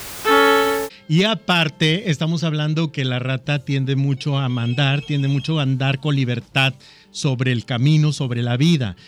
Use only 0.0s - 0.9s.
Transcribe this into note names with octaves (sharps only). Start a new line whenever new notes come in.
C#4 A4